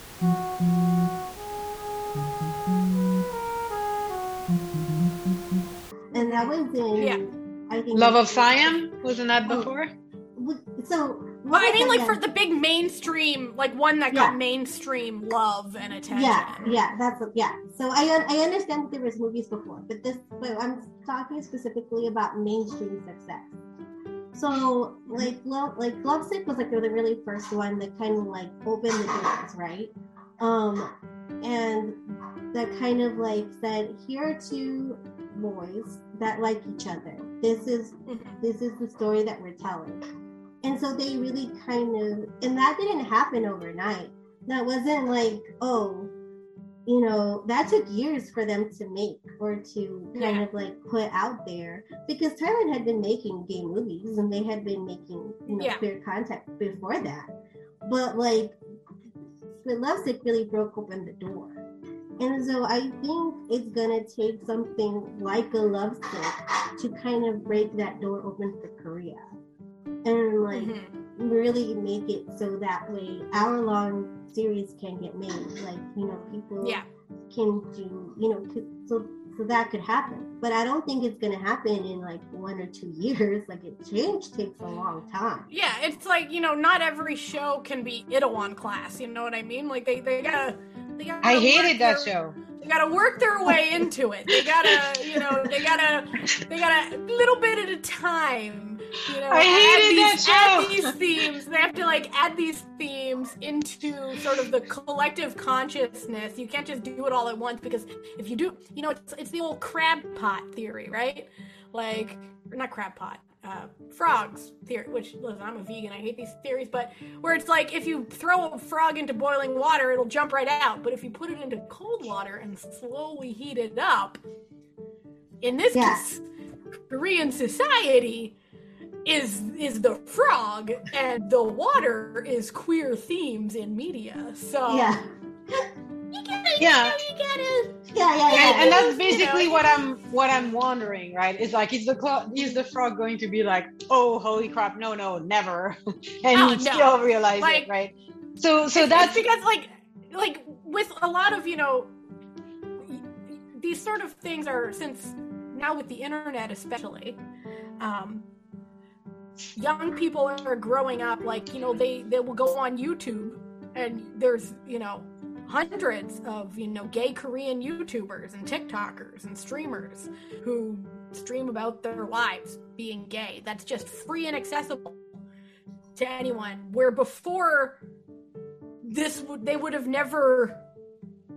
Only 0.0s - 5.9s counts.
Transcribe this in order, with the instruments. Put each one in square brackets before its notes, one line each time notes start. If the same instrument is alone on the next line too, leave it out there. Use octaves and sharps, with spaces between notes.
[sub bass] F3 [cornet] F#4
[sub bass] F3 [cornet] F#4
[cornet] G#4
G#4
[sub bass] D3 [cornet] G#4
[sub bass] D#3
F#3
[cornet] B4
A#4
G#4
F#4
[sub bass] F3 [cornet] F4
[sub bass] D#3
D#3
F3
F#3
F#3